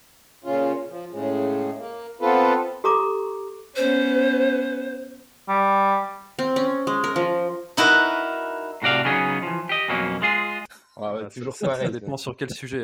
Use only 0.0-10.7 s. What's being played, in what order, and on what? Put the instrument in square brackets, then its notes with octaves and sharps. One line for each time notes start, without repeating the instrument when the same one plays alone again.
[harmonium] A#2 C#3 C#4 F4
F3
A2 C#3 G#3
A#3
B3 C4 F4 A4 B4
[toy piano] G4 A4 A#5 C#6 D6
[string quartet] B3 C#4 [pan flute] C5
[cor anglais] G3
[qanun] C4
C#4
G#3
A#4
F3
[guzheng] D#4 E4 F#4 A#4 B4
[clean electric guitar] A2 C3 F#4 D5 F5
C#3 F#3 B3 C#4 D#4 G#4
E3 F3
G4 D#5
F2 B2 F#3 A#3 C#4
G#3 F4 G#4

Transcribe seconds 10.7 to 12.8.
Ah ouais, toujours ça, ça dépend sur quel sujet.